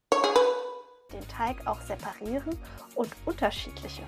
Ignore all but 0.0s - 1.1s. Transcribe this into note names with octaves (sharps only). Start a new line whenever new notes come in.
C#5
G#4
B4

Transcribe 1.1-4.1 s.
den Teig auch separieren und unterschiedliche